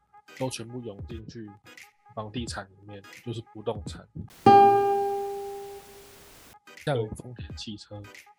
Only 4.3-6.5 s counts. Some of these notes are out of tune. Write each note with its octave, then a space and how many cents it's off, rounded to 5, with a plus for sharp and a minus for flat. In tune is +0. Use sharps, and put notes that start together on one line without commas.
G4 +35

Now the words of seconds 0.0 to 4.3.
都全部涌进去房地产里面，就是不动产，